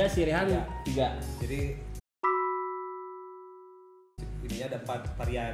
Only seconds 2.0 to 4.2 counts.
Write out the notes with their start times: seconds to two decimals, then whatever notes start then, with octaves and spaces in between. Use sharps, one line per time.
2.23 F#4 B5 D6 E6 B6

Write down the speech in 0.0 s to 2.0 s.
si Rehan Ya. tiga. Jadi